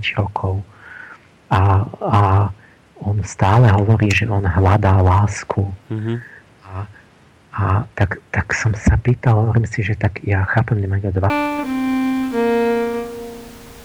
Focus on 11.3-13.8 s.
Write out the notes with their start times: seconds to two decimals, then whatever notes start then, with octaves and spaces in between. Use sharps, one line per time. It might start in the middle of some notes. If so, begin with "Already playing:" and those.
Already playing: D4
11.66 C4
12.34 A#3